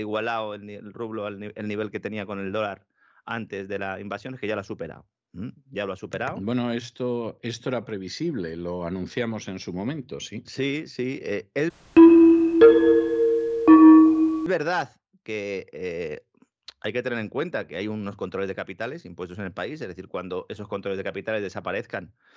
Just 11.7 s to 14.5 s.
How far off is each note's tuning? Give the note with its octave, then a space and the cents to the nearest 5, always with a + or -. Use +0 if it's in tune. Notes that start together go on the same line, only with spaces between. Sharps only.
E4 +10
A#4 -20
D#4 +35